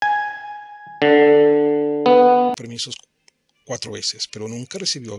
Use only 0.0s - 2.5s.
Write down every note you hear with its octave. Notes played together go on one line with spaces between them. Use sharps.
G#5
D3
B3